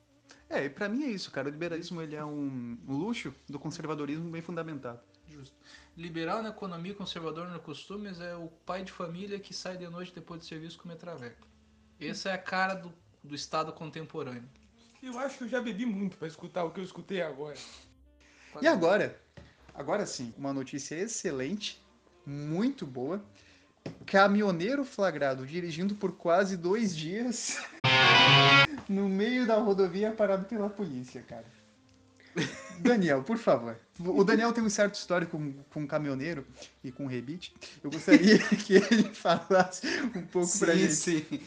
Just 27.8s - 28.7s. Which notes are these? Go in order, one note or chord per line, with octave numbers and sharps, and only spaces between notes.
C3
A#3 F#4
C4 B4
C#3
C#4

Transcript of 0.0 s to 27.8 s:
É, e pra mim é isso, cara. O liberalismo ele é um luxo do conservadorismo bem fundamentado. Justo. Liberal na economia, conservador nos costumes é o pai de família que sai de noite depois do serviço comer traveco. Essa é a cara do, do Estado contemporâneo. Eu acho que eu já bebi muito para escutar o que eu escutei agora. E agora? Agora sim, uma notícia excelente, muito boa. Caminhoneiro flagrado dirigindo por quase dois dias